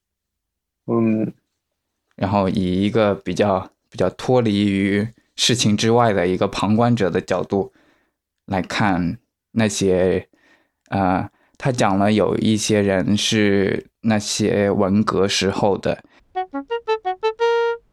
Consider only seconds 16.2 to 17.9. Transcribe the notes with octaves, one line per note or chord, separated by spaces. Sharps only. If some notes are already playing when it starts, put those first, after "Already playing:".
F#4
C#4
A#4
A4
F#4
A4
A#4